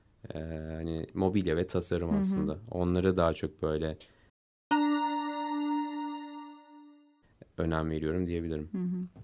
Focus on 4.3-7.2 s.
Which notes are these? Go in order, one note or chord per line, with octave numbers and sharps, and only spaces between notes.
D4 A#5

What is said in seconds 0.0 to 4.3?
Ee, hani mobilya ve tasarım aslında. Onlara daha çok böyle